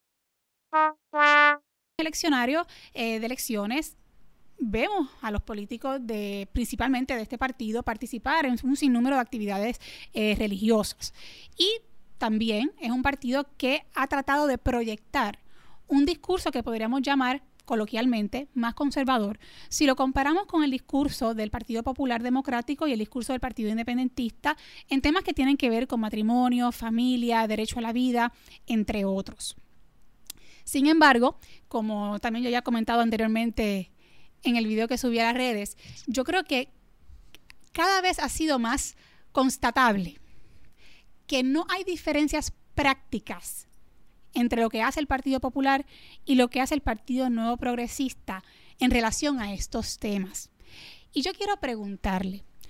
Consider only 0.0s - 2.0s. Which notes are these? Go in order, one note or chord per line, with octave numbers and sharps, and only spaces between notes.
D#4
D4